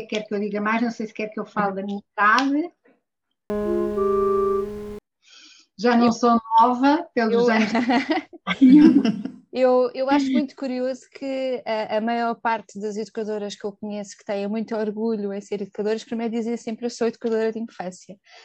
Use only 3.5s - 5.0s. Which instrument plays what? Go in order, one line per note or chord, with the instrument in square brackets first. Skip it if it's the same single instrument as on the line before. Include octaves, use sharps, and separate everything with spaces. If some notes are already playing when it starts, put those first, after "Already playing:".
Already playing: [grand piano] G#3
[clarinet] F4
G4